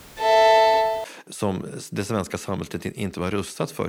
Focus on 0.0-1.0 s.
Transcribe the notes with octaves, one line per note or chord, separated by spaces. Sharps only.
A4 E5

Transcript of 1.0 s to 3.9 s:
som det svenska samhället inte var rustat för.